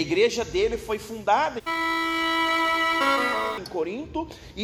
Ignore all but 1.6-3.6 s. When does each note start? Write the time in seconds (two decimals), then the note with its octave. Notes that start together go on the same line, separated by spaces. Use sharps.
1.67 E4
3.01 C#4
3.18 B3
3.34 A3